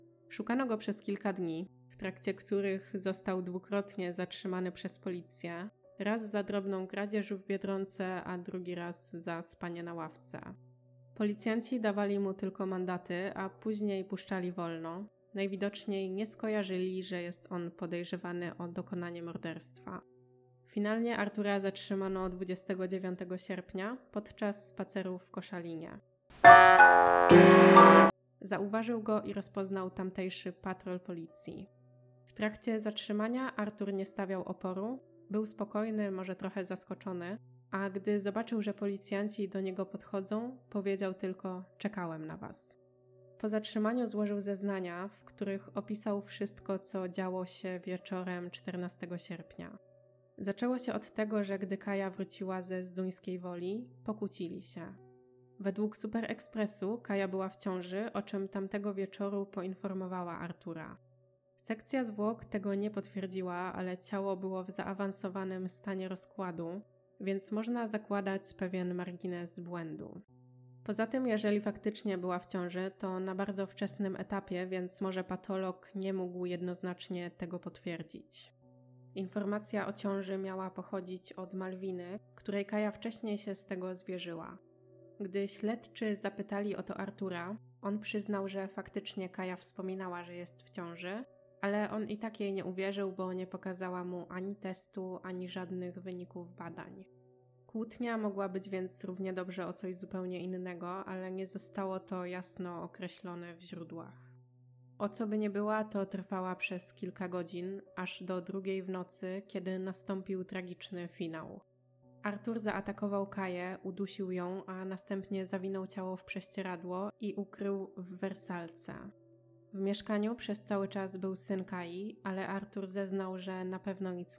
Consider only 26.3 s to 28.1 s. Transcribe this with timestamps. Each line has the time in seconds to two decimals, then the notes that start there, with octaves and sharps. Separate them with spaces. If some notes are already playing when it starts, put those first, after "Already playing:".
26.45 F#3 F5 D6 A6
26.79 F2 G#5 F#6
27.31 F3 G3 C#4
27.76 E3 A#5 D6